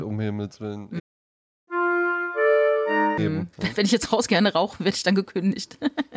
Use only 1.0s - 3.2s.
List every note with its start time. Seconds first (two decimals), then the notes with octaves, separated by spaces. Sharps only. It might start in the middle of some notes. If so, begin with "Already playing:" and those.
1.70 F4
2.36 A4 D5
2.88 G#3 D#4 A#5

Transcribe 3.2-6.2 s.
eben. Wenn ich jetzt raus gerne rauche, werde ich dann gekündigt.